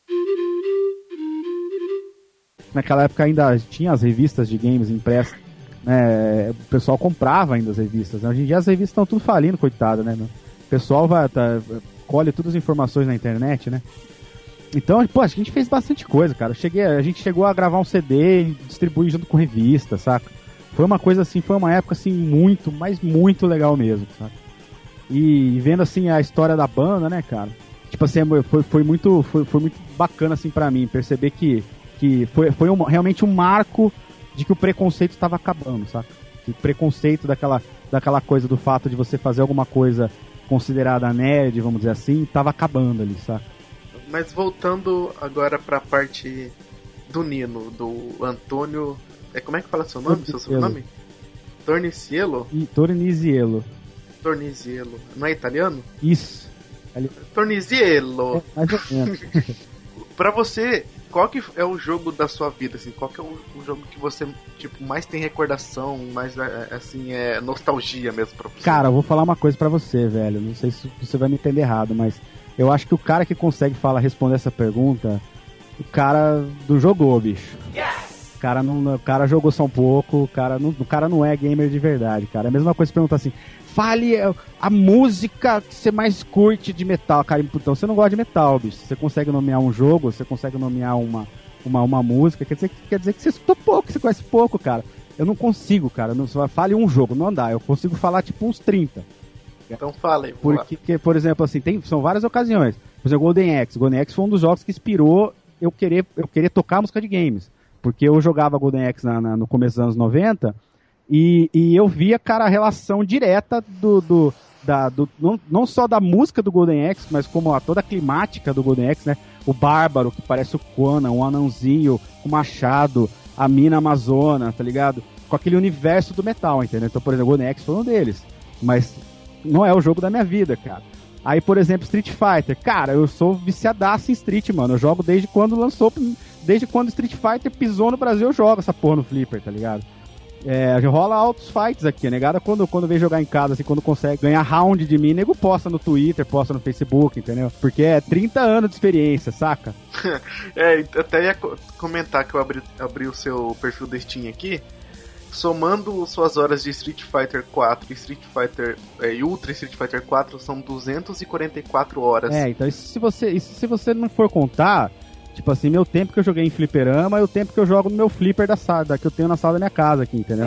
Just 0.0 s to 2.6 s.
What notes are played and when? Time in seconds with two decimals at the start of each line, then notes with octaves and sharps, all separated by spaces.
0.09 F4
0.26 G4
0.36 F4
0.62 G4
1.10 F4
1.16 D#4
1.43 F4
1.70 G4
1.78 F4
1.88 G4